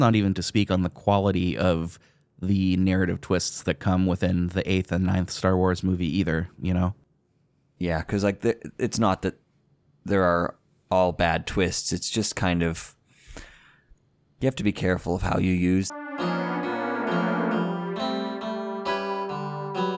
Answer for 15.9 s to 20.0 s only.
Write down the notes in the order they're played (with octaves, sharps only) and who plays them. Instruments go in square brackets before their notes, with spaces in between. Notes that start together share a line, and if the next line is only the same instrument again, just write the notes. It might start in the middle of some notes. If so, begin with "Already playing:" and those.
Already playing: [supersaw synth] D4
C#4
[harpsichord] F3 A#3 D#4
[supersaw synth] B3
[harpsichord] A#2 [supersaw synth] A#3
[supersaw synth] A3
[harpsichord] F3 A#3
[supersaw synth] A3
[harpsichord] F3 [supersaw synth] G3
[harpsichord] A3 C4
A3
C#4 E4 G4 B4
D3
F#3 B3